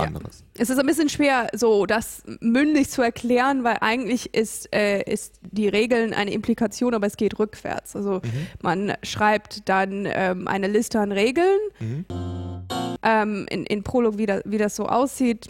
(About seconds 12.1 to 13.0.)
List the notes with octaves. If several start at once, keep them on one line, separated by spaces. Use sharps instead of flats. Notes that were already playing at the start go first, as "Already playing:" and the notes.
Already playing: F#2 F3 C4
A#2 F3 C4 F#4 A#4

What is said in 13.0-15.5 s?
ähm, in, in Prolog, wie, da, wie das so aussieht.